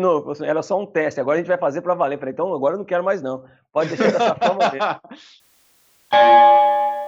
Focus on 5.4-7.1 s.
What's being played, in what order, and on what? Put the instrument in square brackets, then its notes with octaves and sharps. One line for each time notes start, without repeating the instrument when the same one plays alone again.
[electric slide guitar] D5 G#5